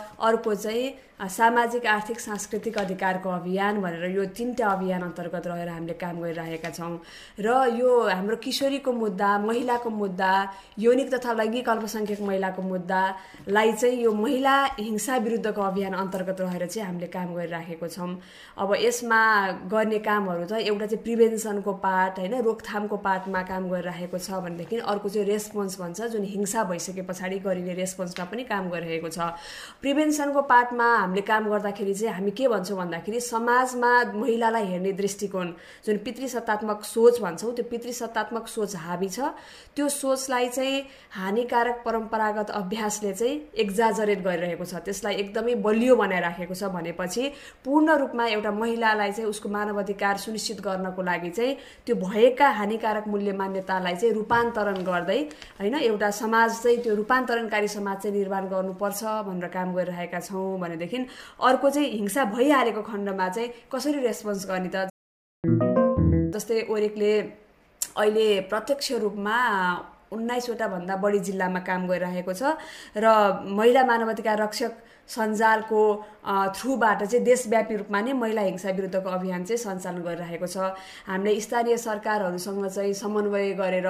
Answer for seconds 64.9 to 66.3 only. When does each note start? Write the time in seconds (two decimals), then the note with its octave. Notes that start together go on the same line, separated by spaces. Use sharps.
65.44 A#2 E3
65.61 F#3 B3 D#5
65.76 A#3 C5
65.97 E2 G#2 D3 E3
66.12 E3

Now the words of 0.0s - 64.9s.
अर्को चाहिँ सामाजिक आर्थिक सांस्कृतिक अधिकारको अभियान भनेर यो तिनवटा अभियान अन्तर्गत रहेर हामीले काम गरिरहेका छौँ। र यो हाम्रो किशोरीको मुद्दा महिलाको मुद्दा यौनिक तथा लैङ्गिक अल्पसङ्ख्यक महिलाको मुद्दालाई चाहिँ यो महिला हिंसा विरुद्धको अभियान अन्तर्गत रहेर चाहिँ हामीले काम गरिराखेको छौँ। अब यसमा गर्ने कामहरू त एउटा चाहिँ प्रिभेन्सनको पार्ट होइन रोकथामको पार्टमा काम गरिरहेको छ भनेदेखि अर्को चाहिँ रेस्पोन्स भन्छ जुन हिंसा भइसके पछाडि गरिने रेस्पोन्समा पनि काम गरिरहेको छ। प्रिभेन्सनको पार्टमा हामीले काम गर्दाखेरि चाहिँ हामी के भन्छौँ भन्दाखेरि समाजमा महिलालाई हेर्ने दृष्टिकोण जुन पितृसत्तात्मक सोच भन्छौँ त्यो पितृसत्तात्मक सोच हाबी छ। त्यो सोचलाई चाहिँ हानिकारक परम्परागत अभ्यासले चाहिँ एक्जाजरेट गरिरहेको छ। त्यसलाई एकदमै बलियो बनाइराखेको छ भनेपछि पूर्ण रूपमा एउटा महिलालाई चाहिँ उसको मानव अधिकार सुनिश्चित गर्नको लागि चाहिँ त्यो भएका हानिकारक मूल्य मान्यतालाई चाहिँ रूपान्तरण गर्दै होइन एउटा समाज चाहिँ त्यो रूपान्तरणकारी समाज चाहिँ निर्माण गर्नुपर्छ भनेर काम गरिरहेका छौँ भनेदेखि अर्को चाहिँ हिंसा भइहालेको खण्डमा चाहिँ कसरी रेस्पोन्स गर्ने त?